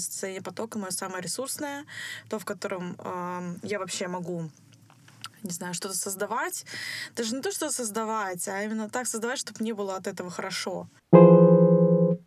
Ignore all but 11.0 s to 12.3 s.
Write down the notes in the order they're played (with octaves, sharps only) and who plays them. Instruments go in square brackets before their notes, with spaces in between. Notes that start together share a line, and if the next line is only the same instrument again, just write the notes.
[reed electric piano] E3 F3 G#4 B4 C5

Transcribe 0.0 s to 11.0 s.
состояние потока мое самое ресурсное, то, в котором эм, я вообще могу не знаю, что-то создавать. Даже не то, что создавать, а именно так создавать, чтобы мне было от этого хорошо.